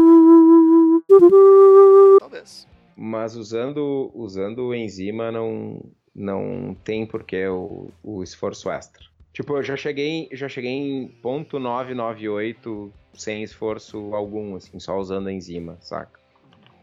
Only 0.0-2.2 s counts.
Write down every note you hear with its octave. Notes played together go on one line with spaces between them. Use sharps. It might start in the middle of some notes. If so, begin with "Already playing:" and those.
Already playing: E4
G4
F4
G4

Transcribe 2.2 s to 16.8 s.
talvez. Mas usando, usando enzima não, não tem porquê o, o esforço extra. Tipo, eu já cheguei, já cheguei em ponto .998 sem esforço algum, assim, só usando a enzima, saca?